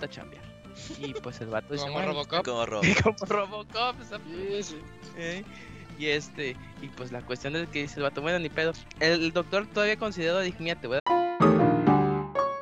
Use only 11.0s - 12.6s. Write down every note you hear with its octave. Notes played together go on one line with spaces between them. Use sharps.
F4 B5
E2 D#3 A3 G4 C#5 D#6
A#1 D#3 F4
D2 G3 G4 F#5 G#5
C#5 C#6